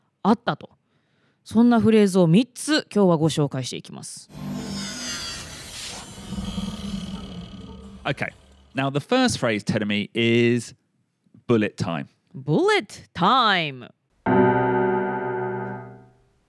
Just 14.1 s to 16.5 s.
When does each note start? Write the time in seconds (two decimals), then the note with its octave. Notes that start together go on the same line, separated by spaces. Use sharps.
14.26 C2 B2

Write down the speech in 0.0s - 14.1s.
あったと そんなフレーズを3つ今日はご紹介していきます Okay. Now, the first phrase, Tedemi, is bullet time. Bullet time